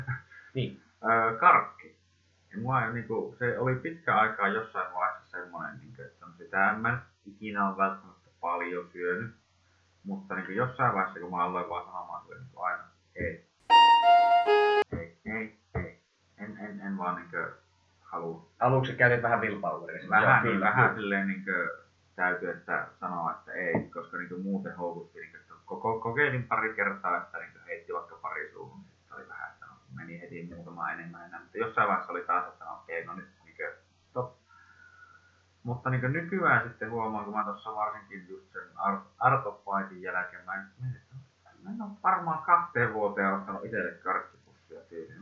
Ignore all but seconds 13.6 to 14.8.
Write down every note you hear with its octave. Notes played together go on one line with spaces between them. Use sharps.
A#5
F5
G#4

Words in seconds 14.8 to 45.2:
ei, ei, ei. En, en, en vaan niinku, halua. Aluksi käytit vähän. Vähän, Joo, kyllä, vähän kyllä. silleen niinku, täytyy että sanoa, että ei, koska niinku, muuten houkutti. Että koko, kokeilin pari kertaa, että niinku, heitti vaikka pari suuhun. niin Sitten oli vähän, että no, meni heti muutama enemmän enää. Mutta jossain vaiheessa oli taas, että no okei, no nyt niinku, stop. Mutta niin nykyään sitten huomaan, kun mä tuossa varsinkin just sen Art, Art of Fightin jälkeen, mä mietin, että mä en ole varmaan kahteen vuoteen ostanut itselle karkkipussia tyyliin.